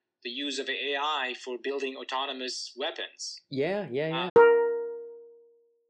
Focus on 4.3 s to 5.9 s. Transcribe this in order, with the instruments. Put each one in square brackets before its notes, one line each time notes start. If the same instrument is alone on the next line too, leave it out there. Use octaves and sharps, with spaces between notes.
[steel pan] A#4